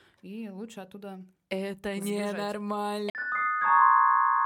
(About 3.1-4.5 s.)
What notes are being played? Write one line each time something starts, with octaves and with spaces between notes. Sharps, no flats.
F#6 A6
D#6 C7
A5 A#5 C#6 D#6 G#6
C6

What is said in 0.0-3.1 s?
и лучше оттуда это ненормально.